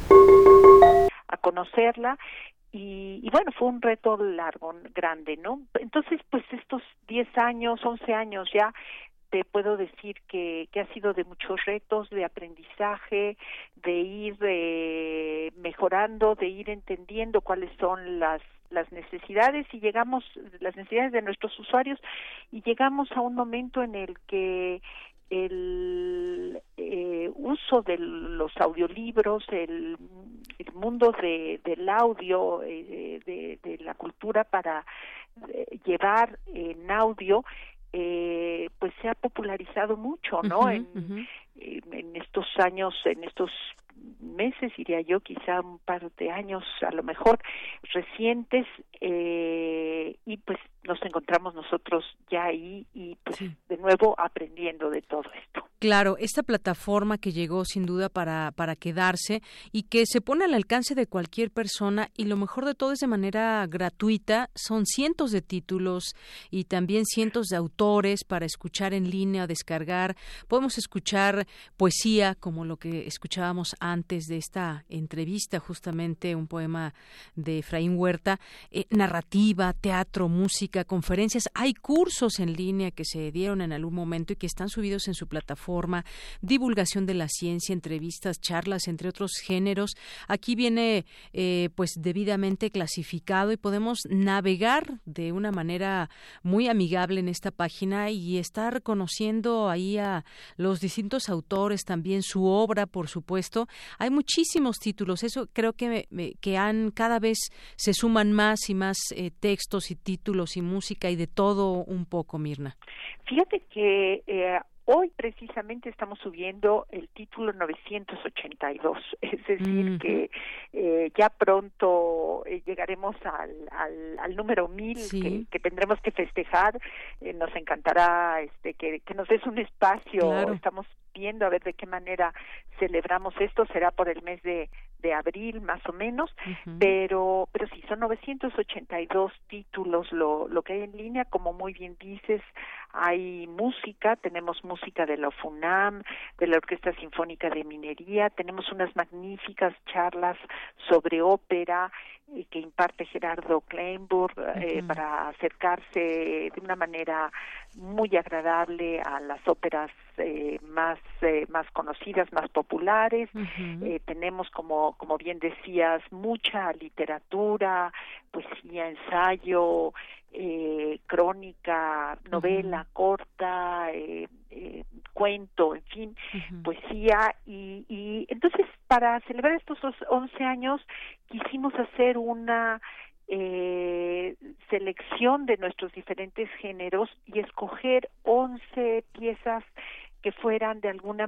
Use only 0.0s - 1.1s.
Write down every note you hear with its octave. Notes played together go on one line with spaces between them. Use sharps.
G4
G4
G4
G4
F5